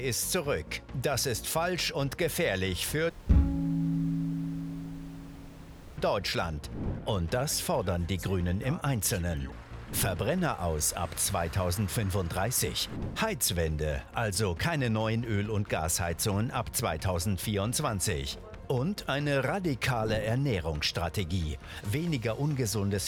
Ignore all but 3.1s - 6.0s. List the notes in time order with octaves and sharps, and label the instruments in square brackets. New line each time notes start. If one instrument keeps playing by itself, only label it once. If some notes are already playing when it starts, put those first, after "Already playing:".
[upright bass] E3 C#4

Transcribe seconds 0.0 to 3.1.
ist zurück. Das ist falsch und gefährlich für